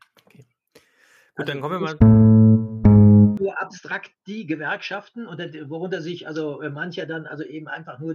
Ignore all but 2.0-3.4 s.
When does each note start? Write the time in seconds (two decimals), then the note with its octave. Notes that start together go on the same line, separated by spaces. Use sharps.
2.01 A2
2.85 G#2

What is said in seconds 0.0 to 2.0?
Okay. Gut, also dann kommen wir mal.